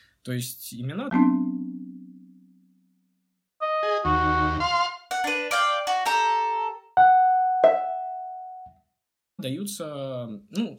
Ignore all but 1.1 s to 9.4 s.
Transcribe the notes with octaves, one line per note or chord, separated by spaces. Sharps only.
F#3 B3 C4 D4
D#5
G#4
D#2 F#4
F5 C6
F#5
D4 B4
D5 F5 G5
F#4
G4 A4 A#5
F#5
E5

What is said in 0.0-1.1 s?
То есть имена